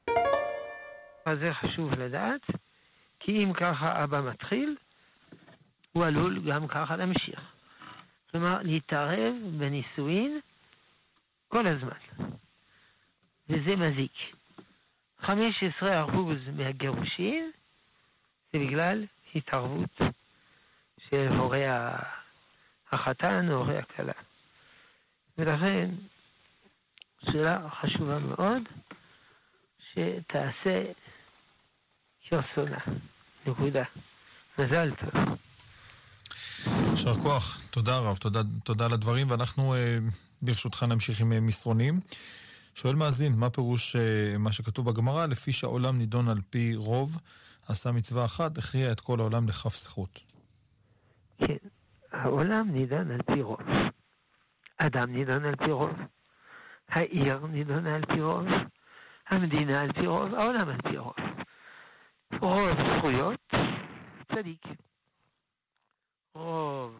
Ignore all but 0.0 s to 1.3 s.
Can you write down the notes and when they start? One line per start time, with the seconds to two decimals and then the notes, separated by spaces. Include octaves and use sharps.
0.08 A#4
0.16 F5
0.25 C#5
0.33 D5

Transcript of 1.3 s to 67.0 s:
הזה חשוב לדעת, כי אם ככה אבא מתחיל, הוא עלול גם ככה להמשיך. כלומר, להתערב בנישואין כל הזמן. וזה מזיק. 15% מהגירושים זה בגלל התערבות של הורי החתן או הורי הכלה. ולכן, שאלה חשובה מאוד, שתעשה כרצונה. נקודה. מזל טוב. יישר כוח, תודה רב, תודה, תודה על הדברים, ואנחנו אה, ברשותך נמשיך עם אה, מסרונים. שואל מאזין, מה פירוש אה, מה שכתוב בגמרא, לפי שהעולם נידון על פי רוב, עשה מצווה אחת, הכריע את כל העולם לכף זכות. כן, העולם נידון על פי רוב. אדם נידון על פי רוב. העיר נידונה על פי רוב. המדינה על פי רוב. העולם על פי רוב. רוב זכויות, צדיק. רוב